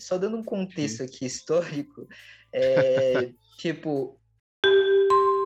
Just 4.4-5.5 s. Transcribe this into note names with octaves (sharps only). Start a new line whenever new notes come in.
G4
C6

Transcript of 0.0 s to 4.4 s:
Só dando um contexto aqui histórico, é, tipo,